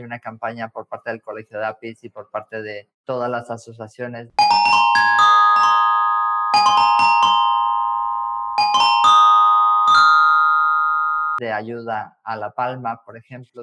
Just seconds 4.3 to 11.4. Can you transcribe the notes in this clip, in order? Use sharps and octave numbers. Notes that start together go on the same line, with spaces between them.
G#5
A#5
A#5
C6
G#6
D#6
A#5
C6
G#5
C6
A#5
A#5
C6
G#5
C6
A#5
D#6
D#6
F6